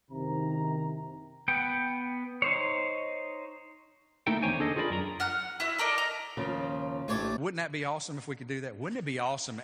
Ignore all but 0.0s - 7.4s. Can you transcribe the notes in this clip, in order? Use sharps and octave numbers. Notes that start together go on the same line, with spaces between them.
F#1 C3 D#3 A#5
B3 F#5 G5
D#4 C5 C#5
A3 A#3 D#4 E4 A4 G5
E2 D3 C5 C#5 G5 G#5
D4 G#4 A4 D#5
F4 G#4 A#4 D5 G#5 B5
F#2 A#4 A#5
F#5 F6 F#6
E4 F#4 E5
A4 A#4 D5 D#5
A#5
D#2 C#3 F3
A1 A3 D4 G4 C#5 D5